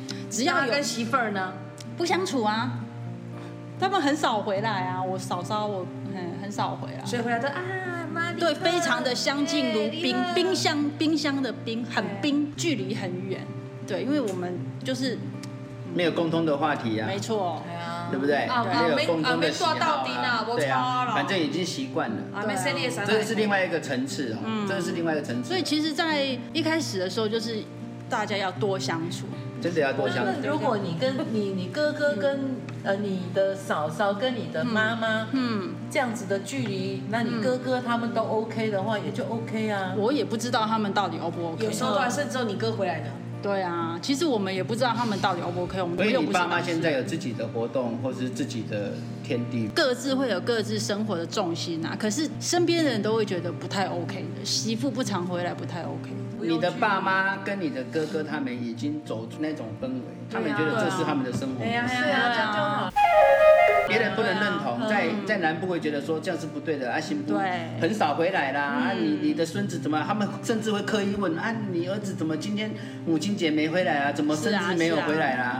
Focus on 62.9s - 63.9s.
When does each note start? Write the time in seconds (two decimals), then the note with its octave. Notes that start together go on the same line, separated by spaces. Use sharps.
62.96 G#5
63.04 F5
63.13 D#5
63.21 C#5
63.38 D#5
63.56 F5
63.67 G#4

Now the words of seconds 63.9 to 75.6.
别人不能认同，在在南部会觉得说这样是不对的，啊，新部很少回来啦，啊，你你的孙子怎么？他们甚至会刻意问啊，你儿子怎么今天母亲节没回来啊？怎么甚至没有回来啦？